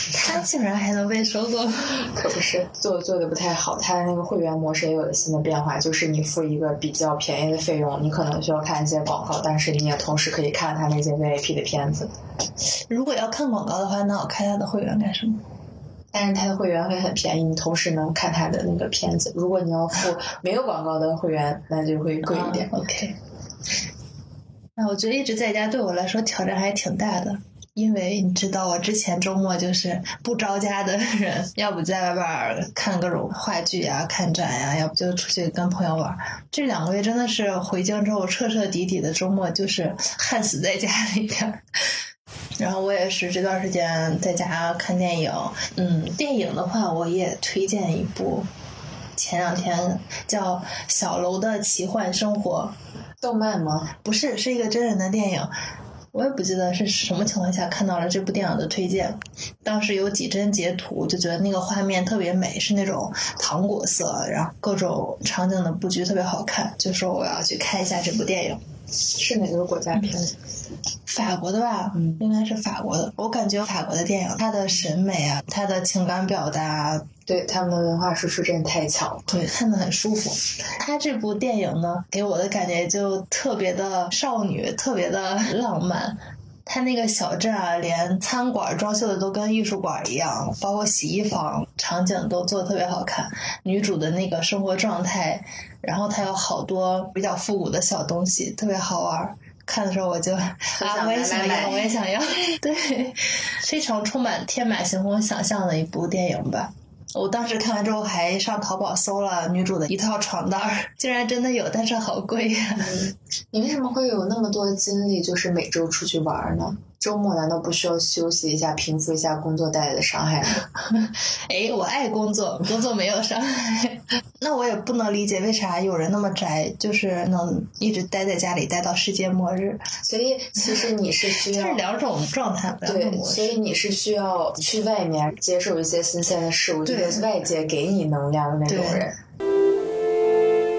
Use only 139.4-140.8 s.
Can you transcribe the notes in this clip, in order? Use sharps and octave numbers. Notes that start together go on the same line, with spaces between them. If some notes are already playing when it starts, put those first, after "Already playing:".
Already playing: F2 E3 E4 G4
F2 E3 F4 A4
A2 E3